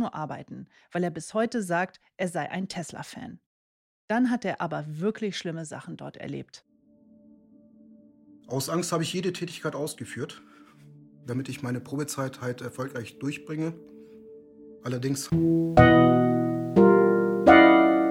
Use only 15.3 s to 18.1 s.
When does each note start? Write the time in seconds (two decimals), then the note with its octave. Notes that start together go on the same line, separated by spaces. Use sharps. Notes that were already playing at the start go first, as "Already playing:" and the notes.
15.32 E3
15.77 B2 E3 B3 D#5 F#5
16.76 G3 F4 A#4
17.46 C#4 E4 D5 D#5 F5 F#5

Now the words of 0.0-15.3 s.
nur arbeiten, weil er bis heute sagt, er sei ein Tesla-Fan. Dann hat er aber wirklich schlimme Sachen dort erlebt. Aus Angst habe ich jede Tätigkeit ausgeführt, damit ich meine Probezeit halt erfolgreich durchbringe. Allerdings